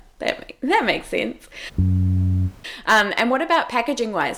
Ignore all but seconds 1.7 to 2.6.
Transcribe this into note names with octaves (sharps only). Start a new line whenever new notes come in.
F#2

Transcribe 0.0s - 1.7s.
That make, that makes sense.